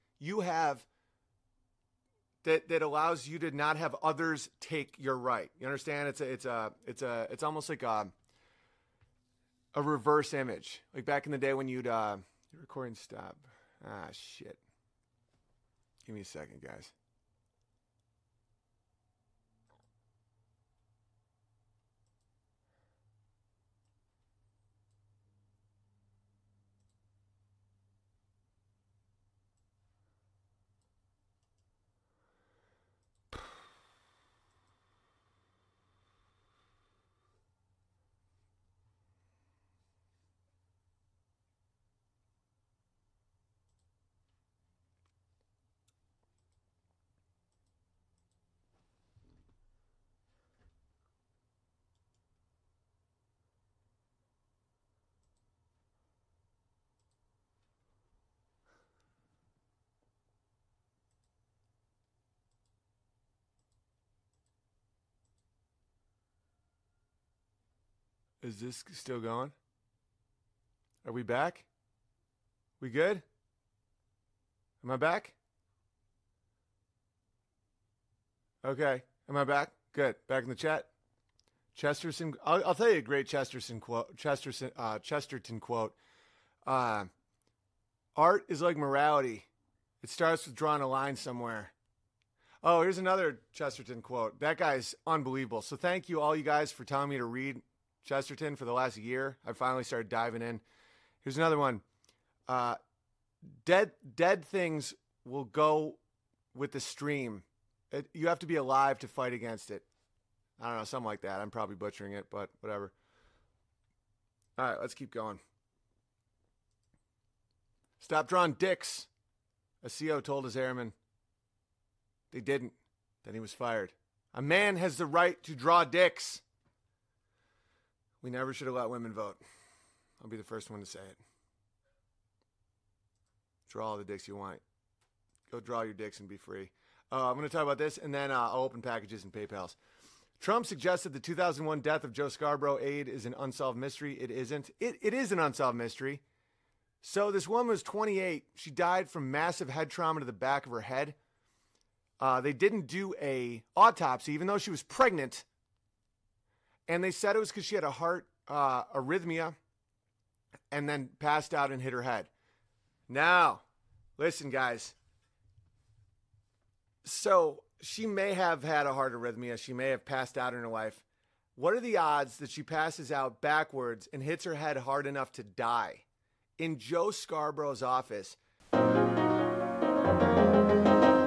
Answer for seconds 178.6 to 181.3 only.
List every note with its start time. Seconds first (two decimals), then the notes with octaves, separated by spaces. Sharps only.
178.73 A#2 F#3 C4 D#4
178.95 F4 G#4
179.17 D#4 F#4
179.30 F#4
179.38 C#4 F4
179.61 C#4 F4
179.82 C4 D#4
179.96 C#4
180.04 F2 D#3 F#3 C4 D#4
180.20 A#3 C#4
180.37 G#3 C4
180.53 G#3 C4
180.69 G#3
180.85 C4 D#4
181.02 C4 D#4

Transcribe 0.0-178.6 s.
you have that that allows you to not have others take your right. You understand? It's a it's a it's a it's almost like a a reverse image. Like back in the day when you'd uh your recording stop. Ah shit. Give me a second, guys. Is this still going? Are we back? We good? Am I back? Okay. Am I back? Good. Back in the chat. Chesterton. I'll, I'll tell you a great Chesterton quote. Chesterton. Uh, Chesterton quote. Uh, Art is like morality. It starts with drawing a line somewhere. Oh, here's another Chesterton quote. That guy's unbelievable. So thank you all you guys for telling me to read Chesterton for the last year. I finally started diving in. Here's another one. Uh, dead dead things will go with the stream, It, you have to be alive to fight against it. I don't know, something like that. I'm probably butchering it, but whatever. All right, let's keep going. Stop drawing dicks. A CO told his airmen. They didn't. Then he was fired. A man has the right to draw dicks. We never should have let women vote. I'll be the first one to say it. Draw all the dicks you want. Go draw your dicks and be free. Uh, I'm going to talk about this, and then uh, I'll open packages and PayPal's. Trump suggested the 2001 death of Joe Scarborough aide is an unsolved mystery. It isn't. It, it is an unsolved mystery. So this woman was 28. She died from massive head trauma to the back of her head. Uh, they didn't do a autopsy, even though she was pregnant, and they said it was because she had a heart uh, arrhythmia, and then passed out and hit her head. Now, listen, guys. So she may have had a heart arrhythmia. She may have passed out in her life. What are the odds that she passes out backwards and hits her head hard enough to die? In Joe Scarborough's office,